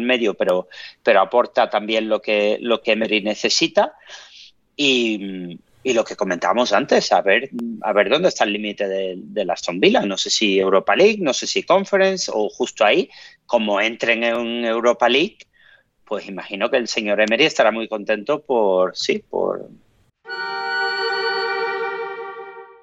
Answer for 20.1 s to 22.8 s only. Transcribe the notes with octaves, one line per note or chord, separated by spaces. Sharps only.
G4 A#4 F#6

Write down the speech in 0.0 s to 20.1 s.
medio, pero, pero aporta también lo que, lo que Emery necesita. Y, y lo que comentábamos antes, a ver, a ver dónde está el límite de, de la Aston Villa. No sé si Europa League, no sé si Conference o justo ahí. Como entren en Europa League, pues imagino que el señor Emery estará muy contento por, sí, por,